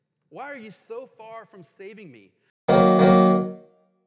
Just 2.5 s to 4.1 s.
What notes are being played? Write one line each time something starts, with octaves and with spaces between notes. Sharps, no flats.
D#3 F#3 A#3
D#3 F#3 A#3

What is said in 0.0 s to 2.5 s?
Why are you so far from saving me